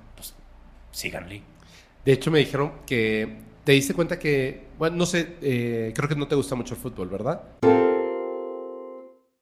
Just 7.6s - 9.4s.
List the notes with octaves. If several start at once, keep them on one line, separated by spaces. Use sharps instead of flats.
C4 F4 G4 A4 A#4